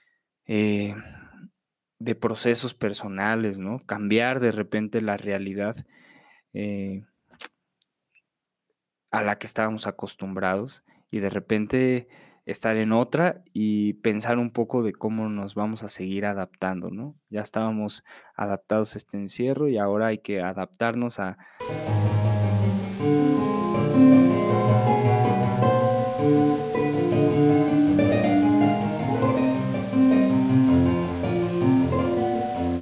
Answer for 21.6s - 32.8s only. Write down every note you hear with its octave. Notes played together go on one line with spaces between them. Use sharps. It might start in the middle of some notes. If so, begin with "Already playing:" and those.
Already playing: B4
D#3
G#2
G#2
G#2
G3
G3
G3
D3
C4
G#3
F3
D3 D5
C4
F3 D5
G#3
B2 C5
B2
B3 G#4
B2
G3 B4
B2
B3 C5
B3
B3
D3
B3
B3
D3 B4
F3
D3 D#5
D3
D#3
D4
G2
D5
G2
D#5
D4 F5
G#3
D#3 F5
D#3
C3 F5
G#4
B4
C3 C5
D5
C4 D#5
G3
G3 D5
C4
G3 D#5
C3
C3
F2
F3
F2
F3 D5
F3
C3
F2
C5
F4 D5
B3
B3
F2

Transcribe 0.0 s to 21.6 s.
eh, de procesos personales, ¿no? Cambiar de repente la realidad eh, a la que estábamos acostumbrados y de repente estar en otra y pensar un poco de cómo nos vamos a seguir adaptando, ¿no? Ya estábamos adaptados a este encierro y ahora hay que adaptarnos a